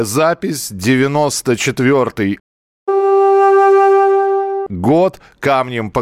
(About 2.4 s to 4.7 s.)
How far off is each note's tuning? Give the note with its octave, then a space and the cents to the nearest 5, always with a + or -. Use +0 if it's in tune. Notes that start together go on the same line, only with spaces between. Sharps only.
G4 +0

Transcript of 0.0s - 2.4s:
запись, 94